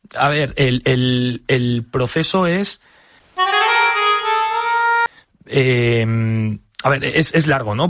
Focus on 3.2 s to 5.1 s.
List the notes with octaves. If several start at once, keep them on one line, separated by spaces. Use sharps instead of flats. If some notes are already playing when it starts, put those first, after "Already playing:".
F#4
G4
G#4
A4
A#4
G#4
A4
A#4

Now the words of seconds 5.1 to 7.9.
eh, a ver, es, es largo, ¿no?